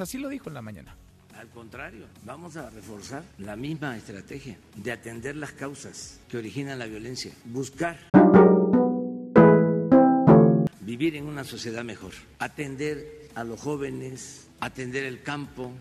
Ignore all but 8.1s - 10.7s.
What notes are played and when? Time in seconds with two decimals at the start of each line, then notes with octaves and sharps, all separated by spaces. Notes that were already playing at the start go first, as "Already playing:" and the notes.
8.14 F#3 G3 D4 D#4 F4 G4
8.34 F#3 G#3 G4 A#4
8.73 B3
9.36 E3 G#3 A3 E4 G#4 B4
9.92 C4 E4
10.27 D3 E3 A3 F4 G4 C#5